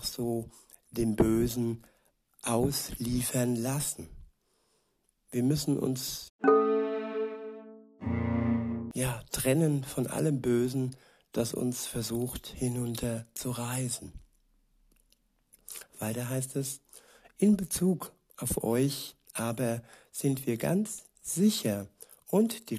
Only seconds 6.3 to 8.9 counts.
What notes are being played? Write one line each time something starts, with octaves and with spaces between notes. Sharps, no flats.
A3 C#4 A4
F2 A#2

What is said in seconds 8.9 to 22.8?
ja trennen von allem Bösen, das uns versucht hinunter zu reißen. Weiter heißt es, in Bezug auf euch aber sind wir ganz sicher und die